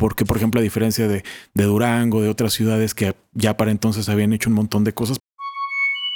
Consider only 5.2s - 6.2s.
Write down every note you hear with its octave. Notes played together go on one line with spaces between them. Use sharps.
C#6
C#6
C#7
F#7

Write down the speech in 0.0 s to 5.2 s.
Porque, por ejemplo, a diferencia de, de Durango, de otras ciudades que ya para entonces habían hecho un montón de cosas,